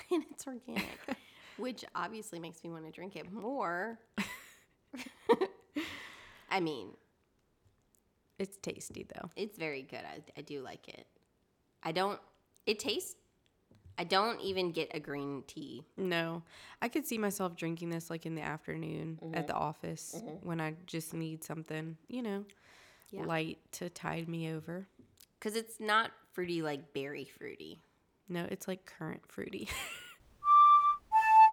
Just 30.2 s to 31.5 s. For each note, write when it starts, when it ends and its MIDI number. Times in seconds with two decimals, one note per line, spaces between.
30.45 30.93 86
31.13 31.46 81